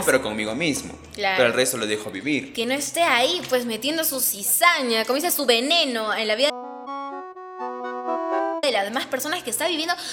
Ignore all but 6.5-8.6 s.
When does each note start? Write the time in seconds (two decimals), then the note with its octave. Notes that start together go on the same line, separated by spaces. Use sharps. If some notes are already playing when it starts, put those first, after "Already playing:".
Already playing: B3
6.62 C#4
6.87 C#4 C#6
7.12 F#4
7.36 F#4
7.59 B3 A5
7.83 F#4 F#5
8.07 E4 E5
8.32 G4 C#5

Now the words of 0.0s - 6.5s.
pero conmigo mismo. Claro. Pero el resto lo dejo vivir. Que no esté ahí, pues metiendo su cizaña, como dice, su veneno en la vida